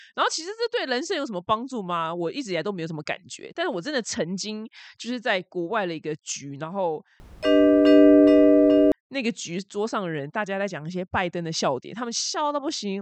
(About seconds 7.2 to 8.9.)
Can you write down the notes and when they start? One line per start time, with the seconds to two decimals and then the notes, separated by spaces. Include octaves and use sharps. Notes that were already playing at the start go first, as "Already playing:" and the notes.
7.43 D4 G4 B4 D#5
7.85 D4 G4 B4 D#5
8.27 D4 G4 B4 D#5
8.70 D4 G4 B4 D#5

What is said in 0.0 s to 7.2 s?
然后其实这对人生有什么帮助吗？我一直以来都没有什么感觉。但是我真的曾经就是在国外的一个局，然后。